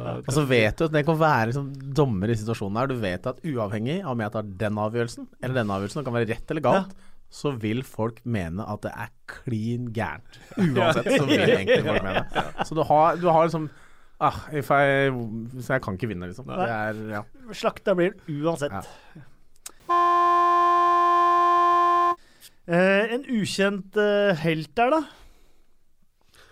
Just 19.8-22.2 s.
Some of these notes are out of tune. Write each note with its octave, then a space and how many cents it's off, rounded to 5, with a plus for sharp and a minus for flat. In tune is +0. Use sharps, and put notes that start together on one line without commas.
F4 +0 G5 +0